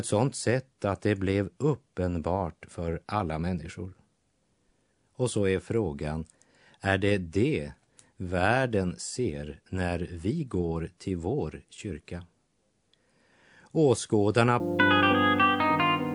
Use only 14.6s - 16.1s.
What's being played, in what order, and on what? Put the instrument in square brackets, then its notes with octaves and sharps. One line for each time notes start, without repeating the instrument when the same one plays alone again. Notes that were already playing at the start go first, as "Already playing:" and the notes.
Already playing: [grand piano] G2 F3
[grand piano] G2 [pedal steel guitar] B4
[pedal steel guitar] G#4
G4
[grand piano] B3 [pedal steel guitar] G#4
[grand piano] G2 [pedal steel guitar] G4
[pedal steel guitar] D#4
[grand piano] D#3
[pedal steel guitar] F4
[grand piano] B3